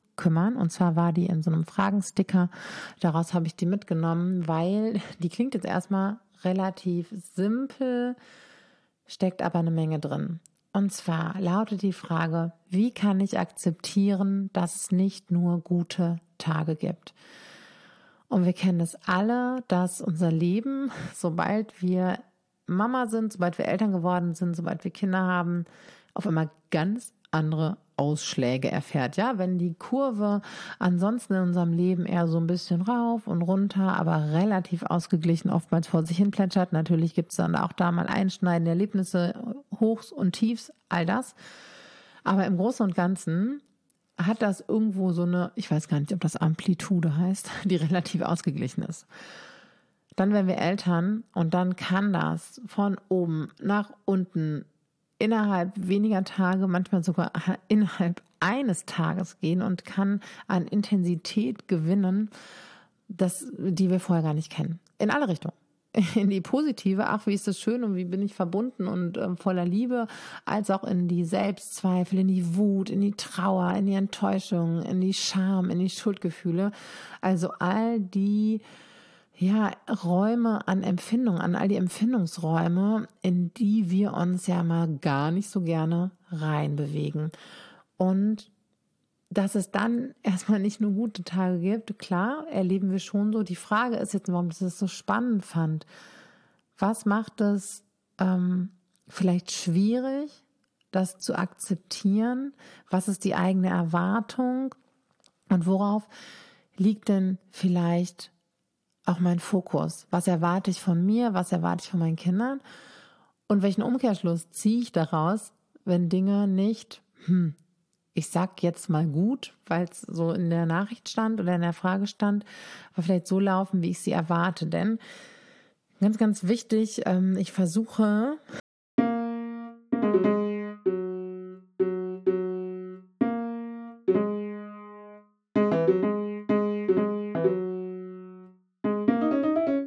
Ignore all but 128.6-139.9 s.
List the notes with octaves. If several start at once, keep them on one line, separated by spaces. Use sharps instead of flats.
A#3
A#3
G#3
F#3
G#3
F#3
F#3
F#3
A#3
F#3
G#3
G#3
E3
F#3
G#3
G#3
F#3
G#3
E3
F#3
G#3
A#3
D#4
C#4
D#4
E4
C#4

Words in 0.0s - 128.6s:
kümmern. Und zwar war die in so einem Fragensticker. Daraus habe ich die mitgenommen, weil die klingt jetzt erstmal relativ simpel, steckt aber eine Menge drin. Und zwar lautet die Frage, wie kann ich akzeptieren, dass es nicht nur gute Tage gibt? Und wir kennen es alle, dass unser Leben, sobald wir Mama sind, sobald wir Eltern geworden sind, sobald wir Kinder haben, auf einmal ganz andere Ausschläge erfährt. Ja, wenn die Kurve ansonsten in unserem Leben eher so ein bisschen rauf und runter, aber relativ ausgeglichen oftmals vor sich hin plätschert. Natürlich gibt es dann auch da mal einschneidende Erlebnisse, Hochs und Tiefs, all das. Aber im Großen und Ganzen hat das irgendwo so eine, ich weiß gar nicht, ob das Amplitude heißt, die relativ ausgeglichen ist. Dann werden wir Eltern und dann kann das von oben nach unten innerhalb weniger Tage, manchmal sogar innerhalb eines Tages gehen und kann an Intensität gewinnen, das, die wir vorher gar nicht kennen. In alle Richtungen in die positive, ach, wie ist das schön und wie bin ich verbunden und ähm, voller Liebe, als auch in die Selbstzweifel, in die Wut, in die Trauer, in die Enttäuschung, in die Scham, in die Schuldgefühle. Also all die ja, Räume an Empfindung, an all die Empfindungsräume, in die wir uns ja mal gar nicht so gerne reinbewegen. Und dass es dann erstmal nicht nur gute Tage gibt, klar, erleben wir schon so. Die Frage ist jetzt, warum ich das so spannend fand. Was macht es ähm, vielleicht schwierig, das zu akzeptieren? Was ist die eigene Erwartung? Und worauf liegt denn vielleicht auch mein Fokus? Was erwarte ich von mir? Was erwarte ich von meinen Kindern? Und welchen Umkehrschluss ziehe ich daraus, wenn Dinge nicht, hm, ich sag jetzt mal gut, weil es so in der Nachricht stand oder in der Frage stand, aber vielleicht so laufen, wie ich sie erwarte. Denn ganz, ganz wichtig, ähm, ich versuche